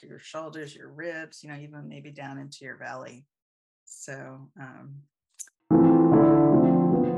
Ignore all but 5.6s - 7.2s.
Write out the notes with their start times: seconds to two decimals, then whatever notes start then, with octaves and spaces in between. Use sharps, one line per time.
5.71 E3 A3 C4 F4
6.11 D3 A3 E4 A4 D5
6.51 D3 F3 A3 C4
6.91 F3 B3 F4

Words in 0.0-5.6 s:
your shoulders, your ribs, you know, even maybe down into your belly. So um,